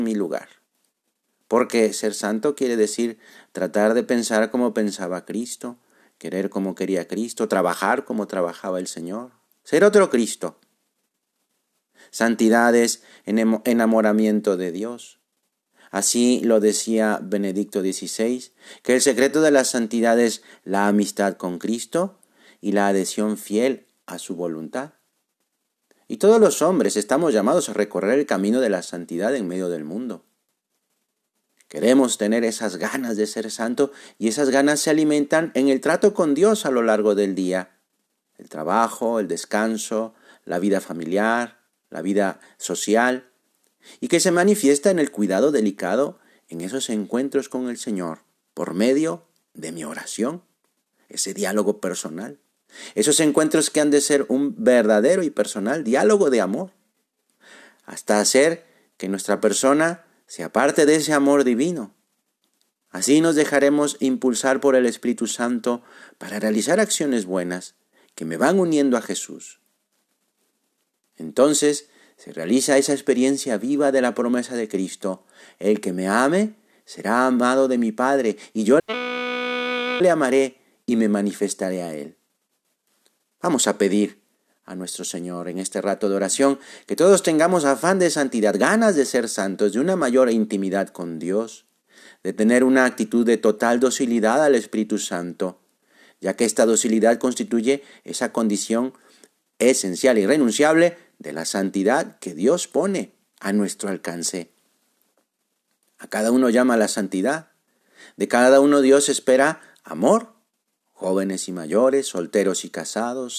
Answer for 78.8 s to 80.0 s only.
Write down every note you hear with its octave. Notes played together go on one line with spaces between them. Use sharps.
A3
B3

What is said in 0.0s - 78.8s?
mi lugar? Porque ser santo quiere decir tratar de pensar como pensaba Cristo, querer como quería Cristo, trabajar como trabajaba el Señor, ser otro Cristo. Santidad es enamoramiento de Dios. Así lo decía Benedicto XVI, que el secreto de la santidad es la amistad con Cristo y la adhesión fiel a su voluntad. Y todos los hombres estamos llamados a recorrer el camino de la santidad en medio del mundo. Queremos tener esas ganas de ser santo y esas ganas se alimentan en el trato con Dios a lo largo del día. El trabajo, el descanso, la vida familiar, la vida social, y que se manifiesta en el cuidado delicado en esos encuentros con el Señor por medio de mi oración, ese diálogo personal, esos encuentros que han de ser un verdadero y personal diálogo de amor, hasta hacer que nuestra persona se parte de ese amor divino. Así nos dejaremos impulsar por el Espíritu Santo para realizar acciones buenas que me van uniendo a Jesús. Entonces se realiza esa experiencia viva de la promesa de Cristo. El que me ame será amado de mi Padre, y yo